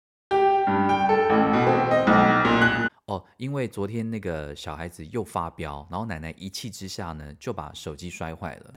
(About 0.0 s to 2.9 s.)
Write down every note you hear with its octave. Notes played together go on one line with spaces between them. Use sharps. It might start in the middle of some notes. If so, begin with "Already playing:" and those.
G4
G2
G5
A4
A1
B2
C4
D#5
B1
A#2
F#6